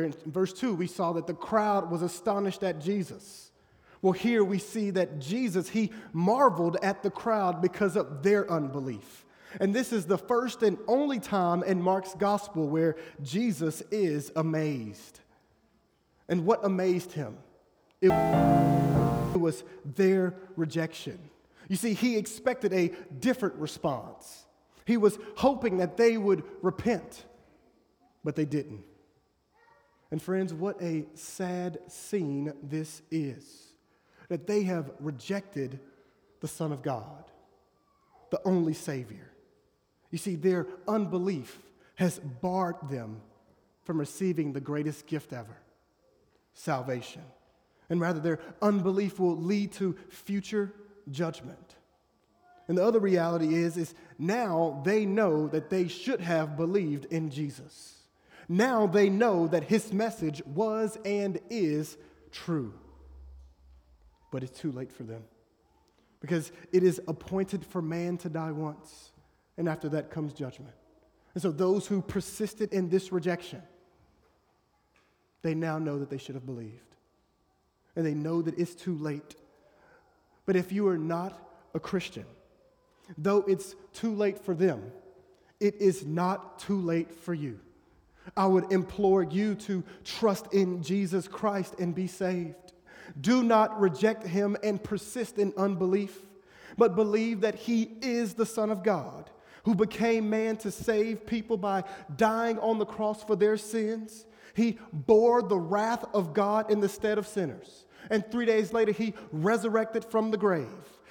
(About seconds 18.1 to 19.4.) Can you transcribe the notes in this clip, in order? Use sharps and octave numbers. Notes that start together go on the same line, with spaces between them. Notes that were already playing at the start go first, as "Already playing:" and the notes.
Already playing: C#2 C#3 E3 E5 F5 G5 A5
C#2 C#3 E3 D5 F5
A#1 A#2